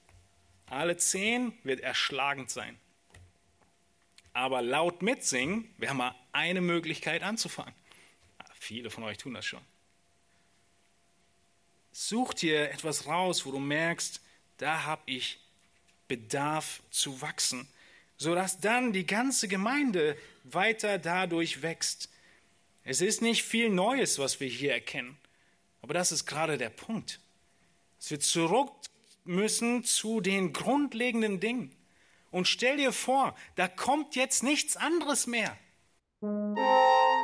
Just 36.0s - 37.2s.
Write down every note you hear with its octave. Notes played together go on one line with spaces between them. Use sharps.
G#3
C4 A4 A#5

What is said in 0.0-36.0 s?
Alle zehn wird erschlagend sein. Aber laut mitsingen wäre mal eine Möglichkeit anzufangen. Viele von euch tun das schon. Such dir etwas raus, wo du merkst, da habe ich bedarf zu wachsen, sodass dann die ganze Gemeinde weiter dadurch wächst. Es ist nicht viel Neues, was wir hier erkennen, aber das ist gerade der Punkt. Dass wir zurück müssen zu den grundlegenden Dingen. Und stell dir vor, da kommt jetzt nichts anderes mehr.